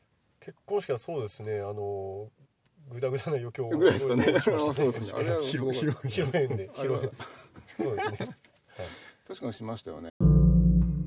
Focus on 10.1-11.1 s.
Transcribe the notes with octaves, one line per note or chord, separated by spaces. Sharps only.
A#1 D3 E3 F3